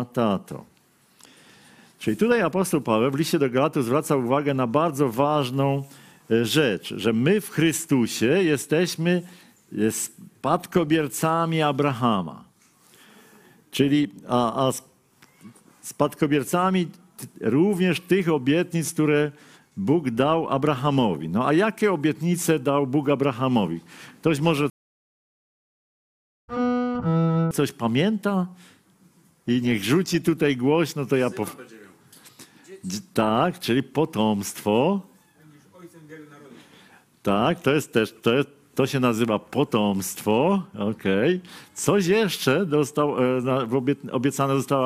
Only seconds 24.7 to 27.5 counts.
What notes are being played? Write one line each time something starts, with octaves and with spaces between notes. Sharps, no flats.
B3
E3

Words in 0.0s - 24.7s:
Tato. Czyli tutaj apostoł Paweł w liście do Galatu zwraca uwagę na bardzo ważną e, rzecz, że my w Chrystusie jesteśmy spadkobiercami Abrahama. Czyli a, a spadkobiercami również tych obietnic, które Bóg dał Abrahamowi. No a jakie obietnice dał Bóg Abrahamowi? Ktoś może